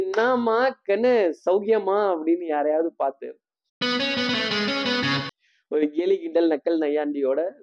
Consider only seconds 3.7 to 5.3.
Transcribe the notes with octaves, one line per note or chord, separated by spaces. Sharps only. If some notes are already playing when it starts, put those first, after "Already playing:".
B3
C#4
B3
B3
A3
G#3
C#4
B3
C#3